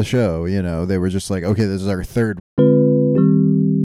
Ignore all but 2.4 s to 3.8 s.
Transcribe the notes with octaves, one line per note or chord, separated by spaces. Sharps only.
D3 G#3 C4 F4 B4
D#3 G3 C4 G4